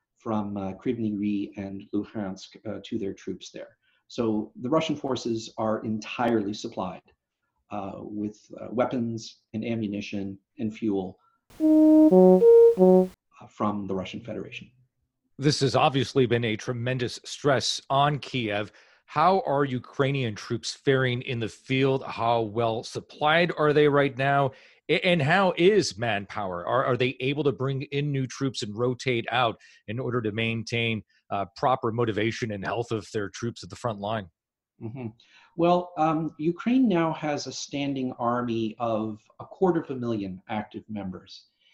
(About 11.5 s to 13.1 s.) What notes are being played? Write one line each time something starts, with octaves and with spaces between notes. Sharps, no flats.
D#4
F#3
A#4
F#3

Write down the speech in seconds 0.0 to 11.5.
from uh, Kryvyi and Luhansk uh, to their troops there. So the Russian forces are entirely supplied uh, with uh, weapons and ammunition and fuel